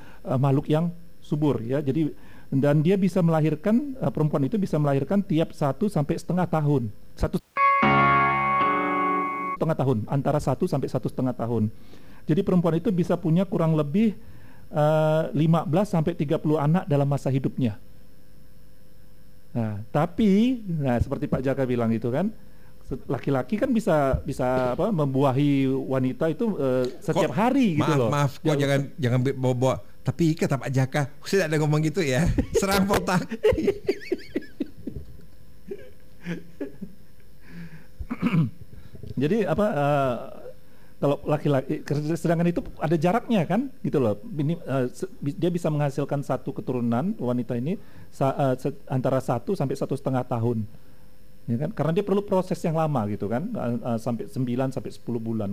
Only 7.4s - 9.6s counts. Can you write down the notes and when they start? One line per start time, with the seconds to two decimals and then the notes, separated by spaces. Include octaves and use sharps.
7.57 C#5 C#6 C7 C#7
7.82 C#2 G#4 D5 F5
8.61 F#3 D4 G#4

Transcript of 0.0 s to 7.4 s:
eh, makhluk yang subur ya. Jadi dan dia bisa melahirkan eh, perempuan itu bisa melahirkan tiap satu sampai setengah tahun, satu